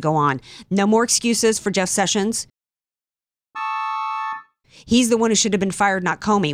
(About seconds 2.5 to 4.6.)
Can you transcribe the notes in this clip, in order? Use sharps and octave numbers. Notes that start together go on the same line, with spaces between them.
A5 C#6 D#6 E6